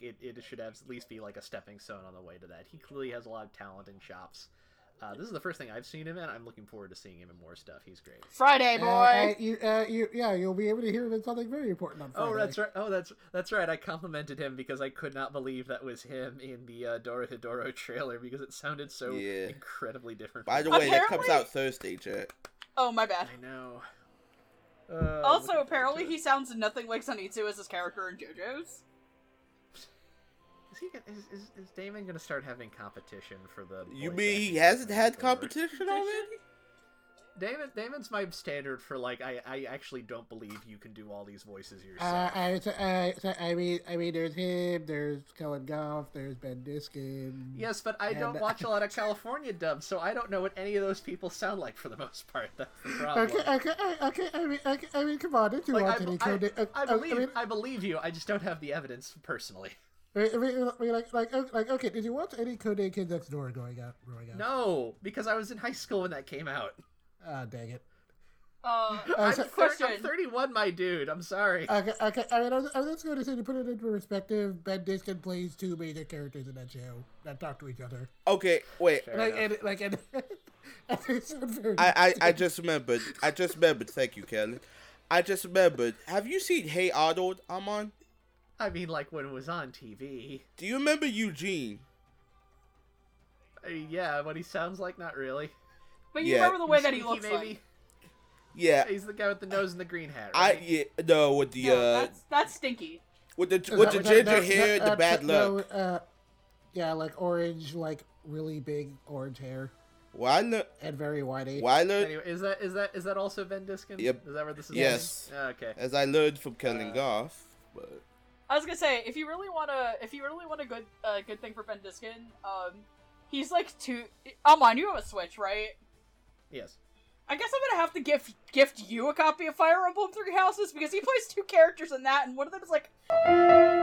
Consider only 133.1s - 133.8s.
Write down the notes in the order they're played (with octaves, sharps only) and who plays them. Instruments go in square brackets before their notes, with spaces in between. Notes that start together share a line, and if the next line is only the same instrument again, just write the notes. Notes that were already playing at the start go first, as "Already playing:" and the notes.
Already playing: [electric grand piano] E5
[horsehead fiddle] F4 [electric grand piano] F5
[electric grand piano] E5